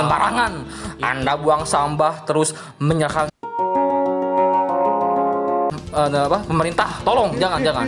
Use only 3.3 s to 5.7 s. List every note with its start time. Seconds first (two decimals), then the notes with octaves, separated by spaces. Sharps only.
3.43 A#4
3.59 F#3
3.75 C#4
3.90 C#4
4.06 F#3
4.22 A#4
4.37 F#3
4.53 F#3
4.69 F3
4.85 G#3
5.01 F3
5.16 C#4
5.32 F3
5.48 F3